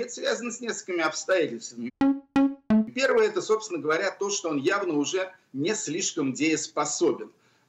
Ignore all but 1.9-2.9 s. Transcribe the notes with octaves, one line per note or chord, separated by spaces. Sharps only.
C#4
C#4
A3